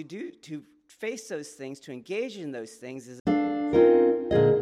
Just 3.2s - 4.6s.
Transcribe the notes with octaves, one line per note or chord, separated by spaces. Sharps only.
D4 A4 F5
C4 C#4 D#4 F4 A#4
A#2 D3 G#4 D#5